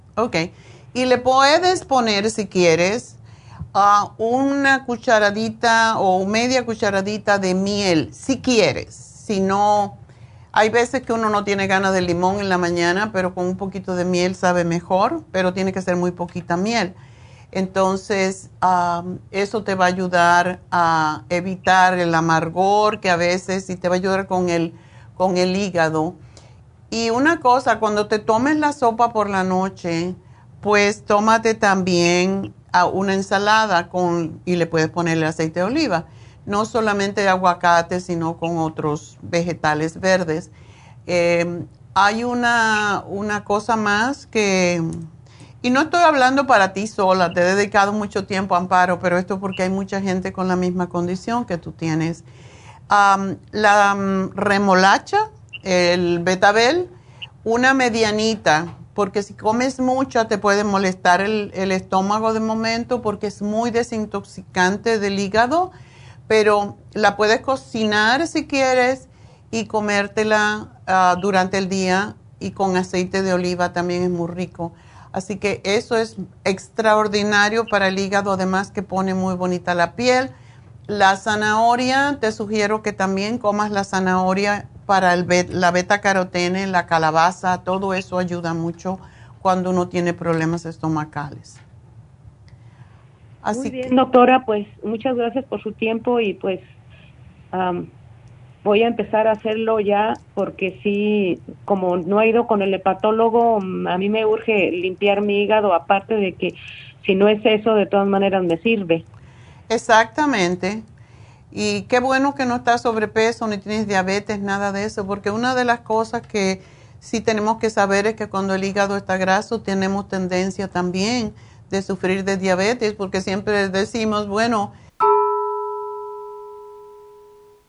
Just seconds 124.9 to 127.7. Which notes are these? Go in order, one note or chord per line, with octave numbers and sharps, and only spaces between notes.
G#4 A5 B5 E6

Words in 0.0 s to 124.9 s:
Ok. Y le puedes poner, si quieres, una cucharadita o media cucharadita de miel, si quieres. Si no, hay veces que uno no tiene ganas de limón en la mañana, pero con un poquito de miel sabe mejor, pero tiene que ser muy poquita miel. Entonces, eso te va a ayudar a evitar el amargor que a veces y te va a ayudar con el, con el hígado. Y una cosa, cuando te tomes la sopa por la noche, pues tómate también una ensalada con, y le puedes ponerle aceite de oliva. No solamente de aguacate, sino con otros vegetales verdes. Eh, hay una, una cosa más que, y no estoy hablando para ti sola, te he dedicado mucho tiempo, Amparo, pero esto porque hay mucha gente con la misma condición que tú tienes. la mm, remolacha, el betabel, una medianita, porque si comes mucho te puede molestar el, estómago de momento porque es muy desintoxicante del hígado, pero la puedes cocinar si quieres y comértela ah, durante el día y con aceite de oliva también es muy rico. Así que eso es extraordinario para el hígado, además que pone muy bonita la piel. La zanahoria, te sugiero que también comas la zanahoria para el la beta carotene, la calabaza, todo eso ayuda mucho cuando uno tiene problemas estomacales. Así Muy bien, doctora, pues muchas gracias por su tiempo y pues voy a empezar a hacerlo ya porque sí, como no he ido con el hepatólogo, a mí me urge limpiar mi hígado, aparte de que si no es eso, de todas maneras me sirve. Exactamente. Y qué bueno que no estás sobrepeso ni tienes diabetes, nada de eso, porque una de las cosas que sí tenemos que saber es que cuando el hígado está graso tenemos tendencia también de sufrir de diabetes, porque siempre decimos, bueno,